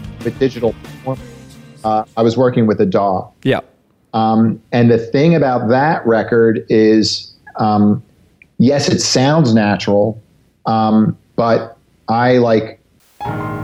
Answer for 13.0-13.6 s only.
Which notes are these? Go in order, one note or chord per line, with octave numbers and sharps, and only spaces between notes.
G#5
A#1 G#2 D#3 A#5
C6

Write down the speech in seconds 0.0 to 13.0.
with digital. Uh, I was working with a DAW. yeah. Um, and the thing about that record is, um, yes, it sounds natural, um, but I like